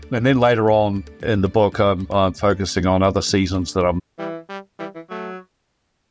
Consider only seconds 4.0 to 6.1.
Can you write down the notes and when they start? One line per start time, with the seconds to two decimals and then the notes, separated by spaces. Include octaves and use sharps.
4.18 E3 G3
4.49 G3
4.79 E3 G3
4.95 E3
5.10 F#3 A3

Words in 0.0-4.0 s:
And then later on in the book, I'm, I'm focusing on other seasons that I'm